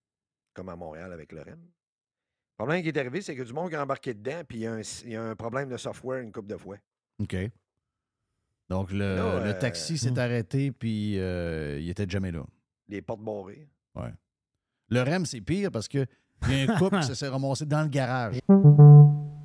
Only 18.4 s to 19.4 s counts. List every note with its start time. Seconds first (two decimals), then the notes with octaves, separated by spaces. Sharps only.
18.49 G3
18.64 D3
18.78 D3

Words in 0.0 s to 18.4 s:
comme à Montréal avec le REM, le problème qui est arrivé, c'est que du monde qui a embarqué dedans, puis il y, a un, il y a un problème de software une couple de fois. OK. Donc, le, Là, le euh, taxi s'est arrêté, puis euh, il était jamais là. Les portes barrées. Ouais. Le REM, c'est pire parce que il y a un couple qui s'est ramassé dans le garage.